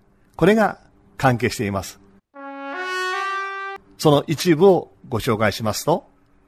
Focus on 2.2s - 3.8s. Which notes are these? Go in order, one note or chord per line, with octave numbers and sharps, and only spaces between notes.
C#4
F#4
G4